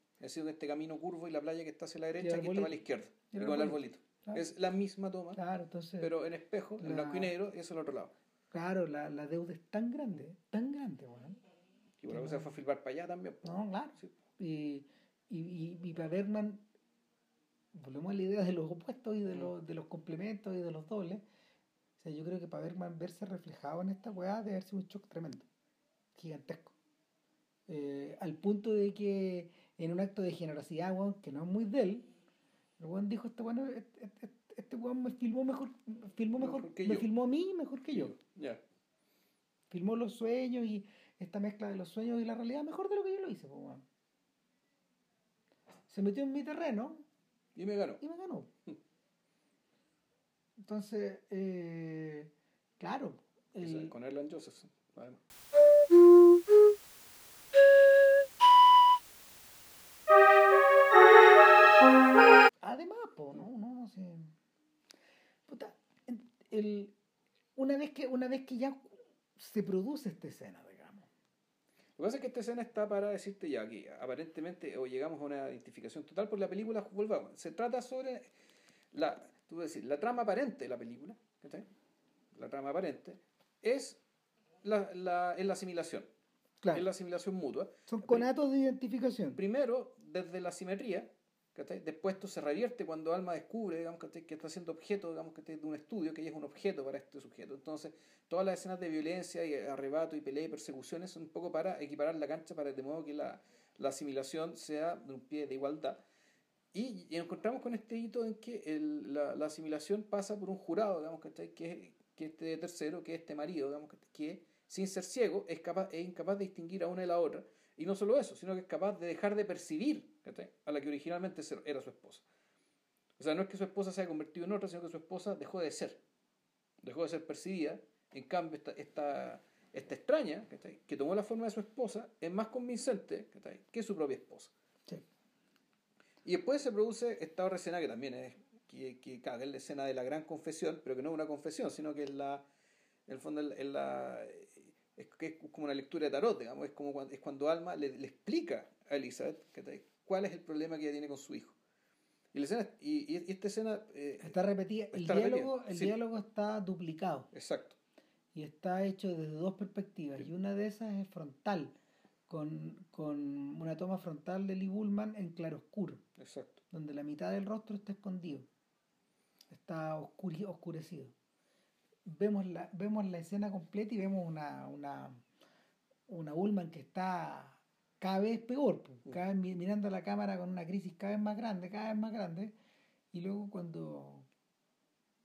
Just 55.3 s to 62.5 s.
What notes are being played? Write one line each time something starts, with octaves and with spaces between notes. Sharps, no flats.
D5
F4
G#4
C#5
B5
G4 D#5
C#5
F#4 G#4 A4 A#6
D#5 G#5 E6
C4
G#4 A#4 G5 F6 D#7